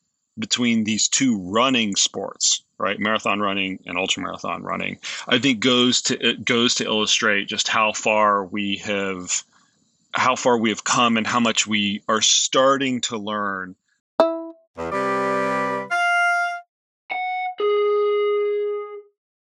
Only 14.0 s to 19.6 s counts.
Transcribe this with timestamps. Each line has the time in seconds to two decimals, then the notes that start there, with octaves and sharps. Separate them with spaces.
14.20 E4
14.77 E2
14.92 C3 G3 B4 D5
15.91 F5
17.12 F#5
17.60 G#4